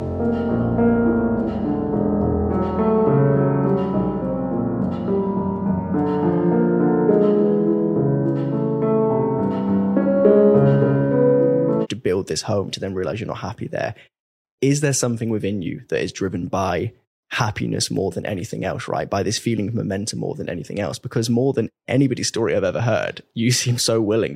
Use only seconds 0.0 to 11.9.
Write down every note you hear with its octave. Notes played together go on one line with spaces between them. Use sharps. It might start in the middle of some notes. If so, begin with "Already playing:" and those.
Already playing: F1
A#3
A#1
A#3
A2
E1
D3
E1
E1
F#3
A3
C#3
F#3
G3
B1
C4
A#2
F#2
G3
F#2
F#2
D3
F3
A#3
D3
G#3
E3
E3
C#3
E3
A3
A3
C3
G2
G2
C#4
G#3
C#3
C#3
B3
E3
A3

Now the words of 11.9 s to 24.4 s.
to build this home to then realize you're not happy there. Is there something within you that is driven by happiness more than anything else, right? By this feeling of momentum more than anything else. Because more than anybody's story I've ever heard, you seem so willing